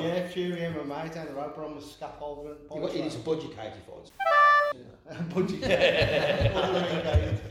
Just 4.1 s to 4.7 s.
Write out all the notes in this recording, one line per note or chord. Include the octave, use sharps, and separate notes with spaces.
G5
E5
D5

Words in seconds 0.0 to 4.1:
yeah, a few MMA down the road, but I'm a scaffolder. and You got, it is a budget fight.